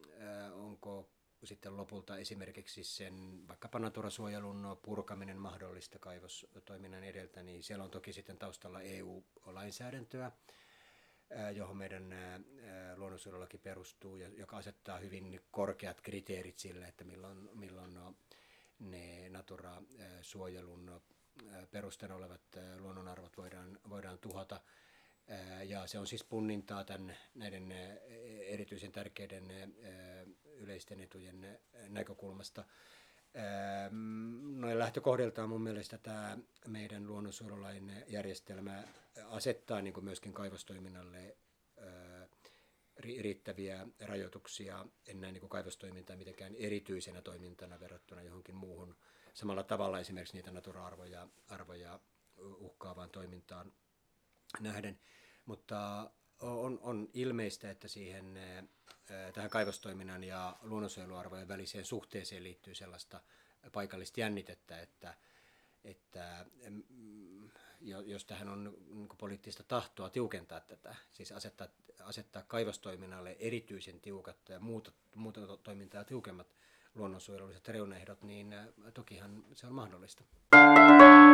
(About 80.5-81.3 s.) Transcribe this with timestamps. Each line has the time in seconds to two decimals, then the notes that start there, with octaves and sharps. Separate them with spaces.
80.53 D3 F5
80.76 E5
80.88 D3
80.99 C#5